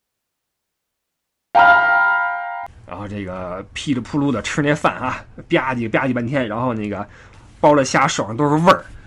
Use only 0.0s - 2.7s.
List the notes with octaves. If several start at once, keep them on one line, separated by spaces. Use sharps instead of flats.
F5 G5 A#5 B5 F6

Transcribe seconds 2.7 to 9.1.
然后这个噼里扑噜的吃那饭啊，吧唧吧唧半天，然后那个包了虾，手上都是味儿。